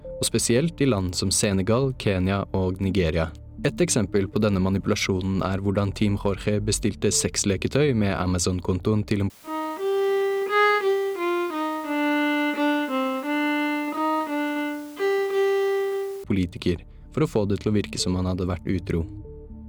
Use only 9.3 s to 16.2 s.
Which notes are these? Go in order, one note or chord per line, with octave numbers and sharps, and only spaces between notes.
D#4
G4
G#4
G4
F4
D#4
D4
D4
C4
D4
D#4
D4
G4
G4